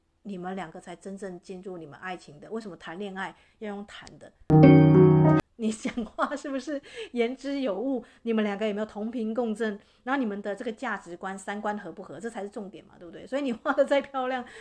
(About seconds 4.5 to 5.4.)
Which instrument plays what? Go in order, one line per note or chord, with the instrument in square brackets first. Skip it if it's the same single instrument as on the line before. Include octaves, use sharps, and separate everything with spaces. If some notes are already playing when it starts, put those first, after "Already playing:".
Already playing: [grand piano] F#2 D#3
[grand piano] F#3 [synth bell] C#4 C#5
[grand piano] F#3
D#4